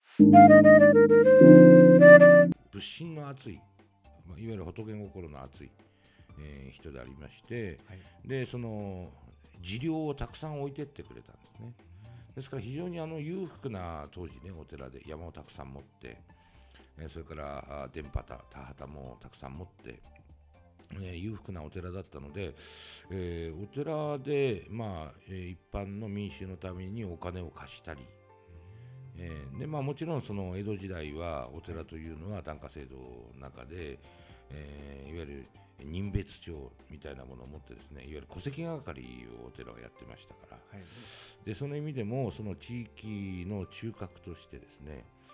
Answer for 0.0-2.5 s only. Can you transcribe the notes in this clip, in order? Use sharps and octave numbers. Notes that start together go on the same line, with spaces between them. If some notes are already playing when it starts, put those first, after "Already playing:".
G#2 D#3 A#3 D4
F5
D#5
D#5
D5
A#4
A#4
C5
D3 F3 C4 D#4
D5
D5